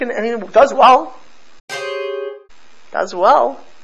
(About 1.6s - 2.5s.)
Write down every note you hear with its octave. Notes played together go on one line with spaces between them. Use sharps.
G4 G#4 C5 C#5